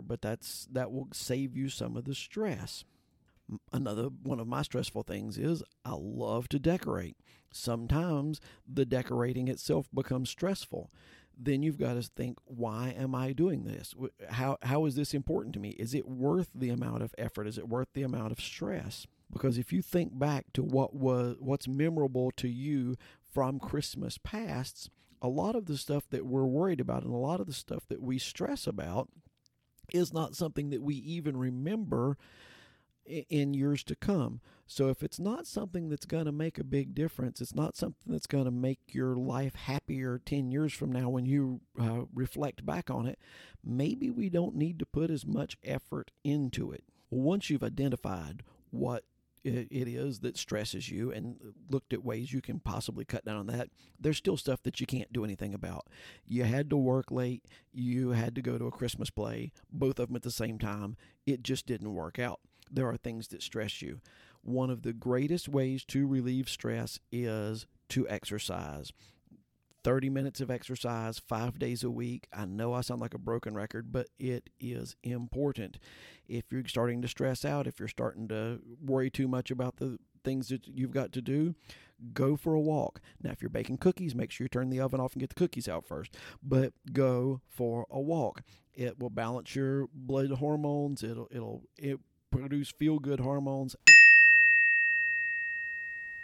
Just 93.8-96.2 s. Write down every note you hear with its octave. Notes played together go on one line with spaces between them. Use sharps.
A#6 E7